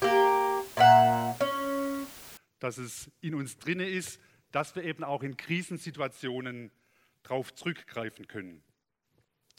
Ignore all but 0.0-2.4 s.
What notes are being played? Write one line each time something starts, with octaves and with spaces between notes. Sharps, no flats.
A#3 G4
A#2 E5 F#5
C#4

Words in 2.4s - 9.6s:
dass es in uns drinne ist, dass wir eben auch in Krisensituationen darauf zurückgreifen können.